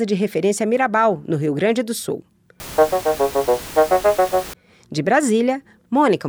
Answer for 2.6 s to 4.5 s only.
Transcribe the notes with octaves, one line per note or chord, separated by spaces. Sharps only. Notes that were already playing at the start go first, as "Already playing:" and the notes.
D#3
F#3
D#3
C#3
C#3
B2
D#3
F#3
G#3
F#3
F#3